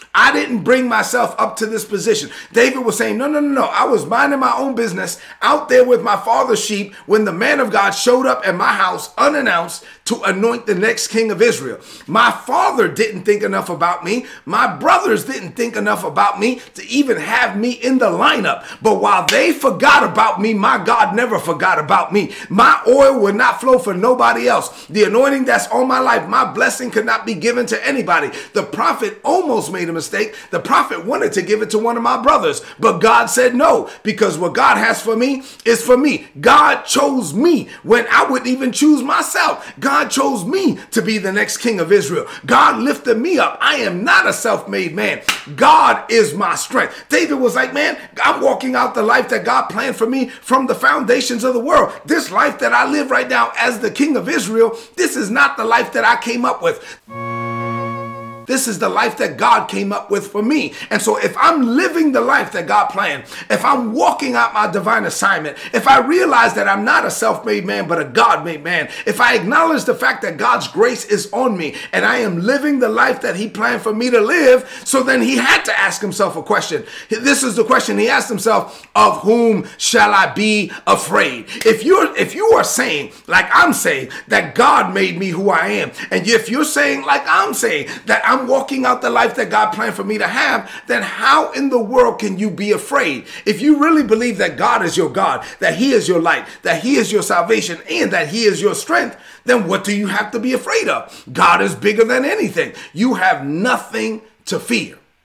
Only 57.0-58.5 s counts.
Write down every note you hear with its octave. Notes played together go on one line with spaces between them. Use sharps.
A#2 C#5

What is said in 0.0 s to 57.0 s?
I didn't bring myself up to this position. David was saying, No, no, no, no. I was minding my own business out there with my father's sheep when the man of God showed up at my house unannounced to anoint the next king of Israel. My father didn't think enough about me. My brothers didn't think enough about me to even have me in the lineup. But while they forgot about me, my God never forgot about me. My oil would not flow for nobody else. The anointing that's on my life, my blessing could not be given to anybody. The prophet almost made a mistake mistake. The prophet wanted to give it to one of my brothers, but God said no, because what God has for me is for me. God chose me when I wouldn't even choose myself. God chose me to be the next king of Israel. God lifted me up. I am not a self made man. God is my strength. David was like, Man, I'm walking out the life that God planned for me from the foundations of the world. This life that I live right now as the king of Israel, this is not the life that I came up with.